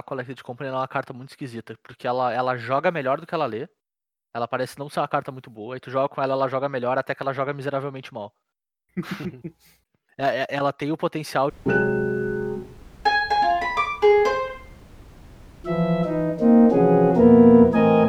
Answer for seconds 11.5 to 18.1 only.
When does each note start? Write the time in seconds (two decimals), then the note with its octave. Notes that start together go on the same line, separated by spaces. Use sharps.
11.66 C3 F#3 G#3 G#4 F#6 E7
13.05 G#5
13.30 G#5
13.42 F4
13.61 B5
13.77 D6
14.02 G#4
14.25 C5
15.66 E3 F3 E5
16.05 E3 D#4
16.40 A#3 C4 D#4
16.71 C3 E3 F3 C#4 F#4 G#4
17.16 F2 B2 A#3 B3 E4 A#4
17.74 A2 E3 C4 A#4 D#5 G#5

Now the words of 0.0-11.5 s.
Collected Company, ela é uma carta muito esquisita. Porque ela, ela joga melhor do que ela lê. Ela parece não ser uma carta muito boa. Aí tu joga com ela, ela joga melhor, até que ela joga miseravelmente mal. É- é- ela tem o potencial